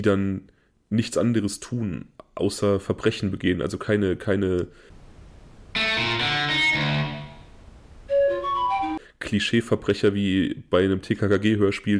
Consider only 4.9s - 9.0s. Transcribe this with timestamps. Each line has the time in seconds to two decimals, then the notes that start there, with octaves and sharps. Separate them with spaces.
5.76 A3
5.97 A#2
6.21 D3
6.50 D#4
6.75 D2
8.09 C#5
8.29 F4
8.42 C#6
8.55 B5
8.69 G5
8.82 D#4